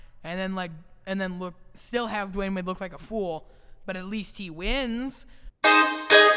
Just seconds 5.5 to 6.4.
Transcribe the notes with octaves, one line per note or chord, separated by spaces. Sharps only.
D#4 G#4 C5 D#5
D#4 G#4 C5 D#5